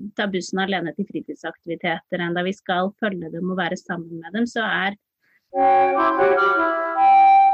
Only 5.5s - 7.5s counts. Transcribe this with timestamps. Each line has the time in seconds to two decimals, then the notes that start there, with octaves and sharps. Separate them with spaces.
5.54 C#4 F#4 C#5 G5
5.96 E4 C6 D6 G6
6.17 F#4 G4 C#5 G5
6.36 B5 D6 F6
6.54 E4
6.96 G5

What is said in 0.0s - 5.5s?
ta bussen alene til fritidsaktiviteter enda vi skal følge dem og være sammen med dem, så er,